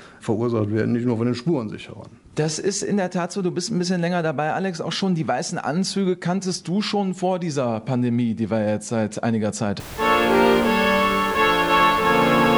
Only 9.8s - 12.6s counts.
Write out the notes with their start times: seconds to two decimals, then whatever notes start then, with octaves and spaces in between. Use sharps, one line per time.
9.98 F3 A#3 D4 A4 C#5
10.32 G4 A#4
10.65 G3 D4 A4 C#5
11.33 F3 A3 D4 A4 C#5
11.67 A4 C#5
12.01 D3 F3 A#3 C#4 A4 C#5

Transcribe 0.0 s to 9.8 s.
verursacht werden, nicht nur von den Spurensicherern. Das ist in der Tat so, du bist ein bisschen länger dabei, Alex, auch schon die weißen Anzüge kanntest du schon vor dieser Pandemie, die wir jetzt seit einiger Zeit